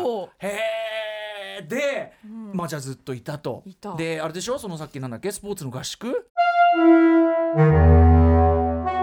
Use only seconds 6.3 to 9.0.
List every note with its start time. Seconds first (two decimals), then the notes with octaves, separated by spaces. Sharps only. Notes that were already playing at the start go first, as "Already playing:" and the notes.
6.38 F5
6.75 E4
7.55 D#3
7.71 E2
8.85 F#4